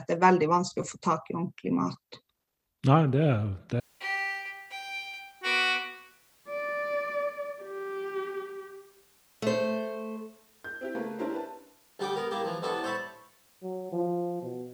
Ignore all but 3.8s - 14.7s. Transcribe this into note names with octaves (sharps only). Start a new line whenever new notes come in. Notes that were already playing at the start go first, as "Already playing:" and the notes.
G4
G5
B3 F#4 D6
D5
G4
A3 C5
G6
C4 E4 G4
C#3 A3 A#3 B4
C#4 D4 E4 G4 A#4 C5
B4 A5
D2 G3 G4 F#5 G5 D6
B3 A#4
A#3 E4 G4
E3 F3
C2 B3 D4 E4 A4 C#6
C5 C#5 E5 A5 B5 C#6
F#3
F3
B2